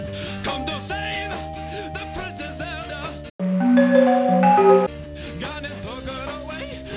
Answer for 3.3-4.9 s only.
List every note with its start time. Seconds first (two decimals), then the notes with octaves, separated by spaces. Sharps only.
3.40 F#3
3.60 B3
3.77 C#5
3.95 C5
4.07 F#5
4.29 F#3
4.43 G#5
4.57 G4
4.69 C5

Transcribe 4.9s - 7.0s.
It taken away.